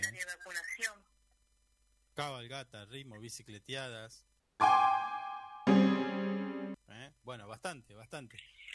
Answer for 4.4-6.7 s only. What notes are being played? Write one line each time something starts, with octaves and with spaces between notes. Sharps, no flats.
G5 G#5 C6 D6 G#6
G3 C4 C#4 G#4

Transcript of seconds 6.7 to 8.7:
¿eh? Bueno, bastante, bastante.